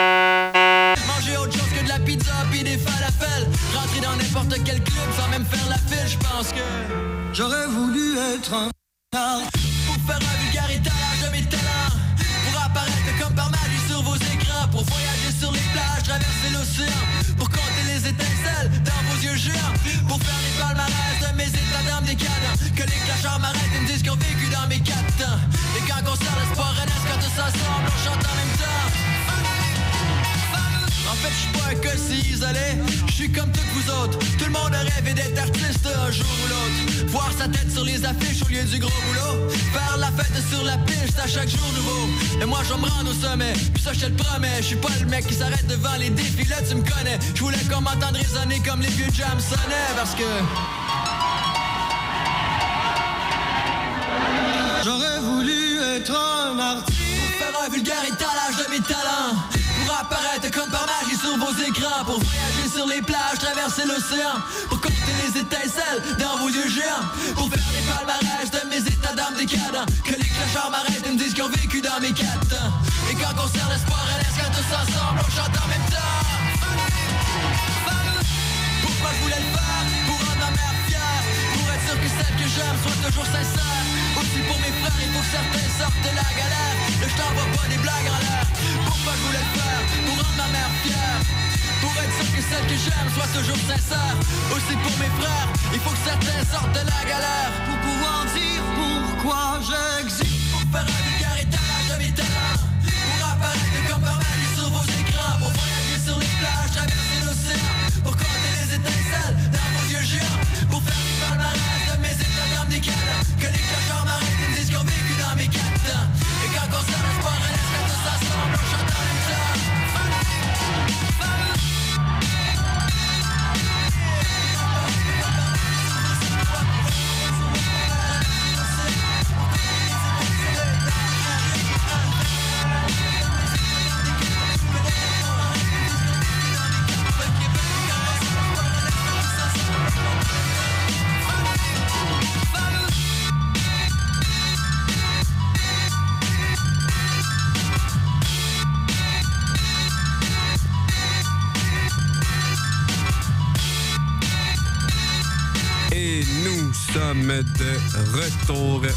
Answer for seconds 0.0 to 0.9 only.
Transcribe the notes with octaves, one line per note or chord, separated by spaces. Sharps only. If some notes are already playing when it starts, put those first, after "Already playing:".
Already playing: F#3
F#3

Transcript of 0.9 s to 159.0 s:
Manger autre chose que de la pizza puis des falafels. Rentrer dans n'importe quel club sans même faire la file Je pense que J'aurais voulu être un Pour faire un vulgaritage de mes talents Pour apparaître comme par magie sur vos écrans. Pour voyager sur les plages, traverser l'océan Pour compter les étincelles dans vos yeux géants Pour faire les palmarès de mes états d'âme décadents Que les clasheurs m'arrêtent et me disent qu'ils ont vécu dans mes quatre Et quand on sort l'espoir RNS quand tout s'assemble, on chante en même temps en fait, je suis pas un cas si isolé. Je suis comme toutes vous autres. Tout le monde a rêvé d'être artiste un jour ou l'autre. Voir sa tête sur les affiches au lieu du gros boulot. Faire la fête sur la piste à chaque jour nouveau. Et moi, je me rendre au sommet. Puis ça, je te le promets. Je suis pas le mec qui s'arrête devant les défis. Là, tu me connais. Je voulais qu'on m'entende résonner comme les vieux jams sonnaient. Parce que. J'aurais voulu être un artiste. Pour faire un vulgaire étalage de mes comme par magie sur vos écrans Pour voyager sur les plages, traverser l'océan Pour compter les étincelles dans vos yeux géants Pour faire les palmarès de mes états d'âme décadents Que les clochards m'arrêtent et me disent qu'ils ont vécu dans mes quatre Et quand on sert l'espoir laisse quand tous ensemble on chante en même temps. Pourquoi je voulais sûr que celle que j'aime soit toujours sincère. Aussi pour mes frères, il faut que certains sortent de la galère. Le je t'envoie pas des blagues en l'air Pourquoi je voulais le faire Pour rendre ma mère fière. Pour être sûr que celle que j'aime soit toujours sincère. Aussi pour mes frères, il faut que certains sortent de la galère. Pour pouvoir dire pourquoi j'existe. Pour faire un vulgaire étalage de mes talents Pour apparaître comme par sur vos écrans. Pour voyager sur les plages, traverser l'océan. Pour compter les étincelles de retour